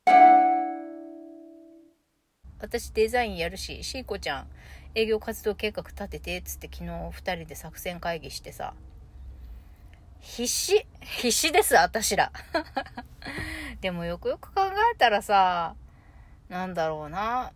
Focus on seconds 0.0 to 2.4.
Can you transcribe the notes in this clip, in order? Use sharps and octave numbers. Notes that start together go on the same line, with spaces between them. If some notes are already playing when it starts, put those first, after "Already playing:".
D4 E4 F4 F#5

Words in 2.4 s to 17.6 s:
私デザインやるし、シーコちゃん営業活動計画立てて、つって昨日二人で作戦会議してさ。必死、必死です、私ら。でもよくよく考えたらさ、なんだろうな。